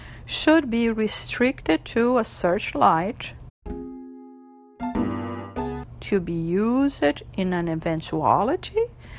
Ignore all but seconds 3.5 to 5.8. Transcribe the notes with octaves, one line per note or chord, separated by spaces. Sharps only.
C4 F4 G#4
B3 F5 A5
G2 A#2 E3 B3 D#4
C#2 B3 G#4 A5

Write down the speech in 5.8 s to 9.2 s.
to be used in an eventuality